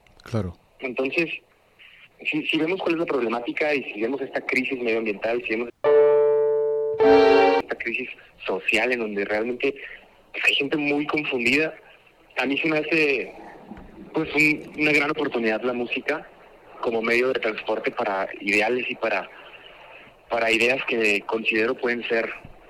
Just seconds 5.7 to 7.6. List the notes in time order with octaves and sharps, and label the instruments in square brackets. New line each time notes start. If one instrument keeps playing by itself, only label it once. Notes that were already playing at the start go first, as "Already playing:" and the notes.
[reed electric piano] A4 D5
[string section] C#4 G4 A#4 [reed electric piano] A4 E5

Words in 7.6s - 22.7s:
esta crisis social en donde realmente hay gente muy confundida, a mí se me hace pues una gran oportunidad la música como medio de transporte para ideales y para para ideas que considero pueden ser